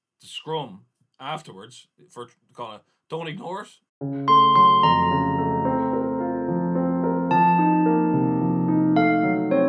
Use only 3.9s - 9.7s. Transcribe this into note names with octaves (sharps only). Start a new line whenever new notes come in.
C#3
A3 C6
F#3 C6
F2 A#5
C#3
A3
C4
A#4
F4
F3
C4
A#4
F3 A5
D#4
A#3
C3
F3
D#4
A3 F5
F#3
C4 C#5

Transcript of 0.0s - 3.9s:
the scrum afterwards for kind of don't ignore it.